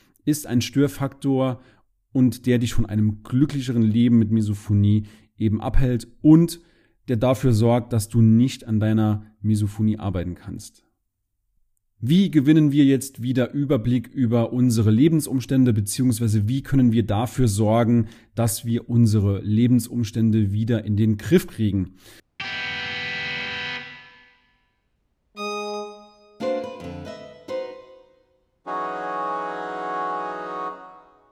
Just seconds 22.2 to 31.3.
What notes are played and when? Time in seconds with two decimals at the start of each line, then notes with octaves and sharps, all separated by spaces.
22.41 B3 G4
25.37 G#3 D#6
26.40 A#3 D4 F#4 B4 C5
26.64 B4
26.80 F2 D3
27.05 B4 D#5 E5
27.48 D#4 F#4 B4 C5
28.66 E3 F#3 C#4 D#4 F#4 G#4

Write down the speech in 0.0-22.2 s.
ist ein Störfaktor und der dich von einem glücklicheren Leben mit Misophonie eben abhält und der dafür sorgt, dass du nicht an deiner Misophonie arbeiten kannst. Wie gewinnen wir jetzt wieder Überblick über unsere Lebensumstände, beziehungsweise wie können wir dafür sorgen, dass wir unsere Lebensumstände wieder in den Griff kriegen?